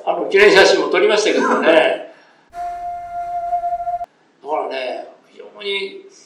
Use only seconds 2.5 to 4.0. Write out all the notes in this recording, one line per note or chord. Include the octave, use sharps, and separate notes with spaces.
F5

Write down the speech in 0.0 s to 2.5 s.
あの、記念写真も撮りましたけどね。